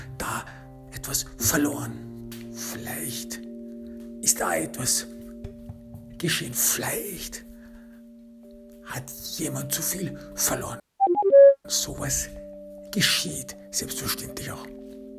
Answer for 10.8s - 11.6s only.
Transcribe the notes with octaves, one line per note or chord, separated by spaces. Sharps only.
G5
F4
G#5
G4
C#5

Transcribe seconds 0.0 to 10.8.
da etwas verloren. Vielleicht ist da etwas geschehen. Vielleicht hat jemand zu viel verloren.